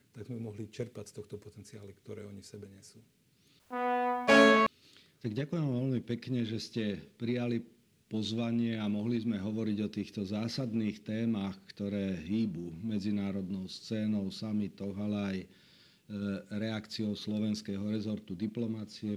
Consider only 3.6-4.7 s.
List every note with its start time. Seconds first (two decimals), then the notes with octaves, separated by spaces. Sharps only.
3.72 B3
4.28 A3 C#4 C#5